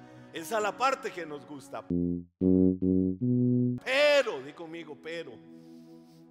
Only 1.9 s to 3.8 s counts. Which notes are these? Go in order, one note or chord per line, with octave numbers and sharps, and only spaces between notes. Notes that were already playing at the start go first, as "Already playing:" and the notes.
Already playing: F2
F#2
F#2
B2